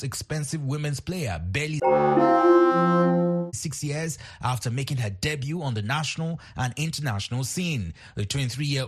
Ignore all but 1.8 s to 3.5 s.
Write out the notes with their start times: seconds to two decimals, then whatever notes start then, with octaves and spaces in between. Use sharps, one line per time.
1.82 D2 F#4 C5 G5 A#5
2.17 C4 E4 F5
2.41 F4 G#5
2.73 F3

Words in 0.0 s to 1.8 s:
expensive women's player, barely